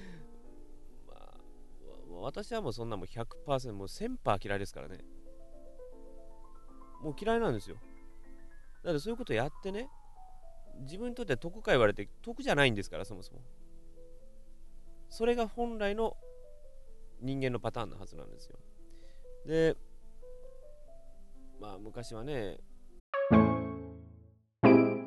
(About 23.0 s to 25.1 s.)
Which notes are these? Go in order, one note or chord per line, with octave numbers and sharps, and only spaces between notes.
C#5
E2 A2 A3 C#4 C5 C#6
A#2 G#3 C4 E4 G4 D7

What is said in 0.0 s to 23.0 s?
まあ、私はもうそんなもう100%もう1000%嫌いですからね。もう嫌いなんですよ。だってそういうことやってね自分にとっては得か言われて得じゃないんですからそもそも。それが本来の人間のパターンのはずなんですよ。でまあ昔はね